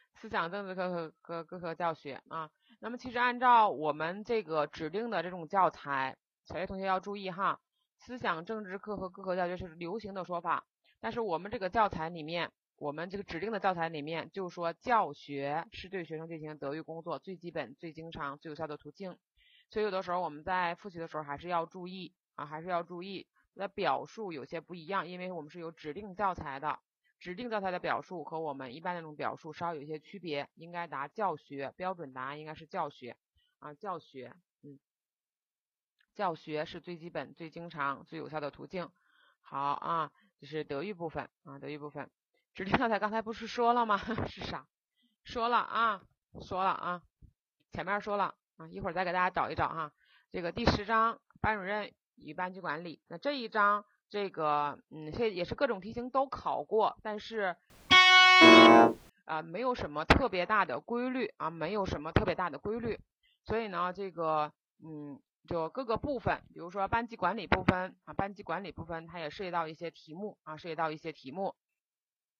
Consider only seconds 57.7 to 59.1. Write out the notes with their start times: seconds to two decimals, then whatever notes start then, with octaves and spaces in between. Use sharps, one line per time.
57.92 F#4 C#6
58.42 B1 A#2 E4